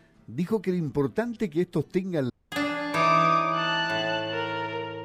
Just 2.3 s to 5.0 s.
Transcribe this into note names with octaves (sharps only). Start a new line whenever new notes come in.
D4 G#4
E3 D#4 C#5 D6 D#6
A5 F#6
A2
A#4